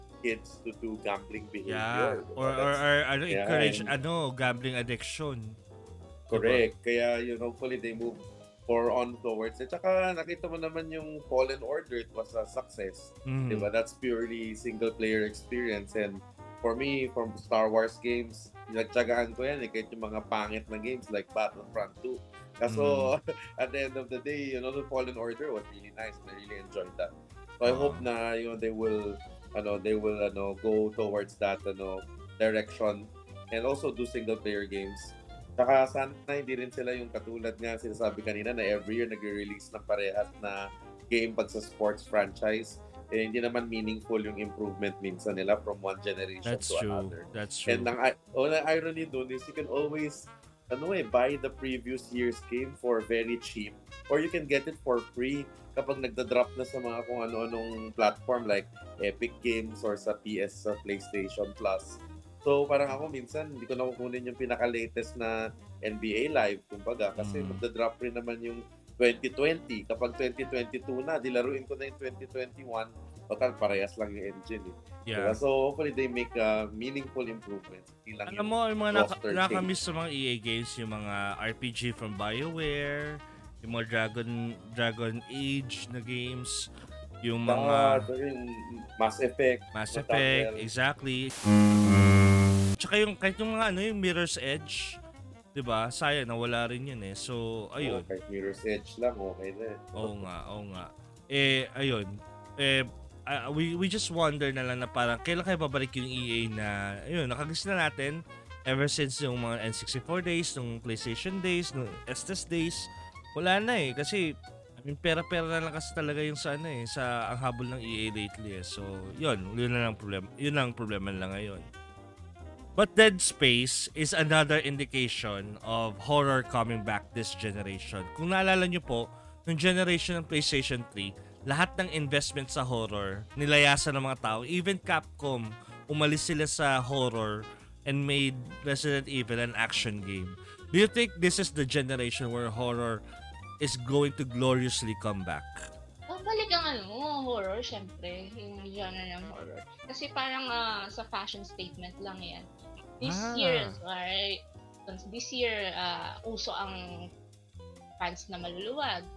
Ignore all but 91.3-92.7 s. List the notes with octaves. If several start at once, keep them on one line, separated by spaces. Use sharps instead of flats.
G#2
G2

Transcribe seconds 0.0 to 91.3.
kids to do gambling Yeah. behavior. diba? Or, or, or ano, Yeah, encourage ano, gambling addiction. Correct. Kaya yun, hopefully they move for on towards it. Tsaka nakita mo naman yung Fallen Order, it was a success. Mm. Diba? That's purely single player experience. And for me, from Star Wars games, nagtsagaan ko yan eh, kahit yung mga pangit na games like Battlefront 2. Kaso, at the end of the day, you know, the Fallen Order was really nice and I really enjoyed that. So I Ah. hope na, you know, they will, ano, they will, ano, go towards that, ano, direction and also do single player games. Saka sana hindi rin sila yung katulad nga sinasabi kanina na every year nagre-release ng parehas na game pag sa sports franchise. Eh, hindi naman meaningful yung improvement minsan nila from one generation That's to true. another. That's true. And ang, oh, ang irony dun is you can always ano eh, buy the previous year's game for very cheap or you can get it for free kapag nagda-drop na sa mga kung ano-anong platform like Epic Games or sa PS sa PlayStation Plus. So parang ako minsan hindi ko na kukunin yung pinaka-latest na NBA Live kumbaga kasi Mm. magda-drop rin naman yung 2020. Kapag 2022 na, dilaruin ko na yung 2021. Total, parehas lang yung engine eh. Diba? yeah. So hopefully they make uh, meaningful improvements. Hindi lang Alam mo, yung mga naka, nakamiss sa mga EA games, yung mga RPG from BioWare, yung mga Dragon Dragon Age na games, yung mga mga yung Mass Effect, Mass Effect, exactly.